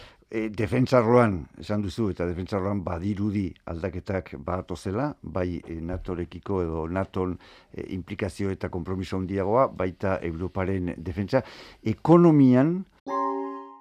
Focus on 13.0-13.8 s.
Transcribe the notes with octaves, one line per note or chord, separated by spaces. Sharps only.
C#4 G4 G#5 A#5 C6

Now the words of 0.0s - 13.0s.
e, defentsarroan, esan duzu, eta defentsarroan badirudi aldaketak bat zela, bai e, NATO-rekiko edo NATO-n e, implikazio eta kompromiso handiagoa, baita Europaren defentsa. Ekonomian,